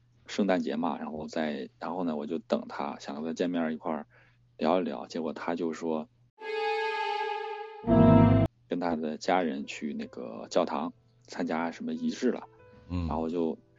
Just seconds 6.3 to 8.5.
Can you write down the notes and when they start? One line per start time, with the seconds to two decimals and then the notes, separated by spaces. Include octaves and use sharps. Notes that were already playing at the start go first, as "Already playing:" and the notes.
6.42 G#4 A4
7.86 G#1 B2 E3 A#3 C4 E4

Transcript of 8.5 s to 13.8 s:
跟他的家人去那个教堂参加什么仪式了。嗯然后就